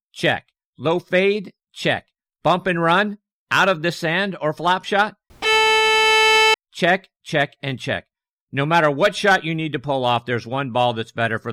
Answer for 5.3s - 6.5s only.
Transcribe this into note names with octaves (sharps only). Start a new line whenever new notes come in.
A4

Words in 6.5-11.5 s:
Check, check, and check. No matter what shot you need to pull off, there's one ball that's better for